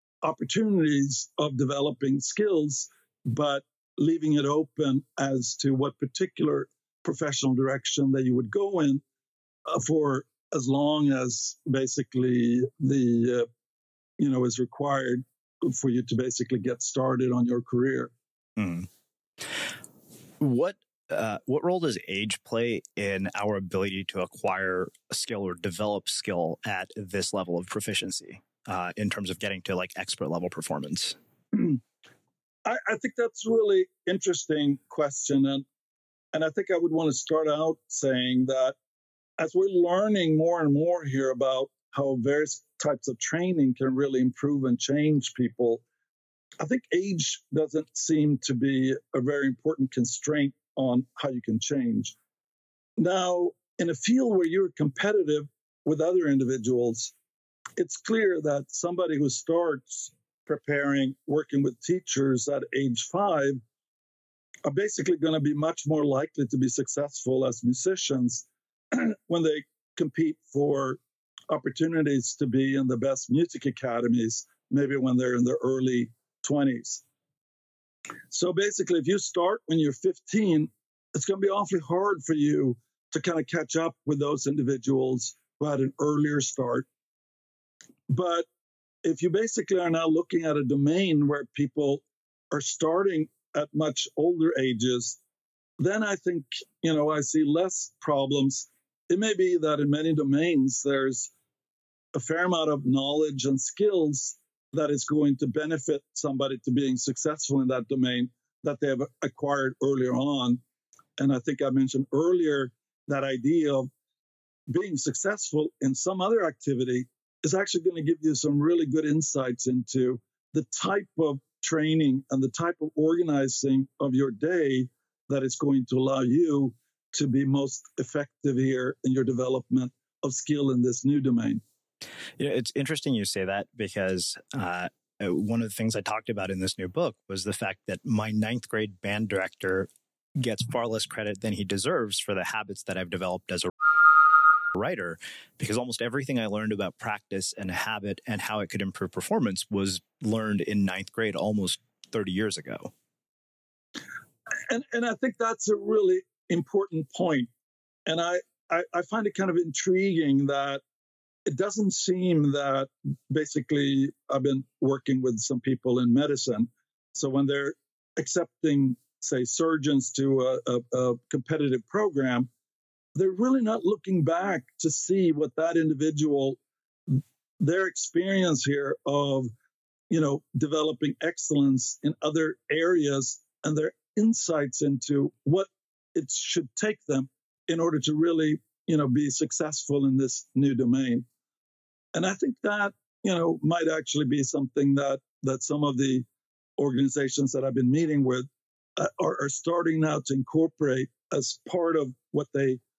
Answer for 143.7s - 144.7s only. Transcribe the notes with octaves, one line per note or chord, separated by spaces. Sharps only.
D#6 F6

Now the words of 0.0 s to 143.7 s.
opportunities of developing skills, but leaving it open as to what particular professional direction that you would go in uh, for as long as basically the uh, you know is required for you to basically get started on your career. Mm. What uh, what role does age play in our ability to acquire skill or develop skill at this level of proficiency uh, in terms of getting to like expert level performance? I, I think that's a really interesting question. And, and I think I would want to start out saying that as we're learning more and more here about how various types of training can really improve and change people. I think age doesn't seem to be a very important constraint on how you can change. Now, in a field where you're competitive with other individuals, it's clear that somebody who starts preparing, working with teachers at age five are basically going to be much more likely to be successful as musicians when they compete for opportunities to be in the best music academies, maybe when they're in their early 20s. So basically, if you start when you're 15, it's going to be awfully hard for you to kind of catch up with those individuals who had an earlier start. But if you basically are now looking at a domain where people are starting at much older ages, then I think, you know, I see less problems. It may be that in many domains, there's a fair amount of knowledge and skills that is going to benefit somebody to being successful in that domain that they have acquired earlier on. And I think I mentioned earlier that idea of being successful in some other activity is actually going to give you some really good insights into the type of training and the type of organizing of your day that is going to allow you to be most effective here in your development of skill in this new domain. You know, it's interesting you say that because uh, one of the things I talked about in this new book was the fact that my ninth grade band director gets far less credit than he deserves for the habits that I've developed as a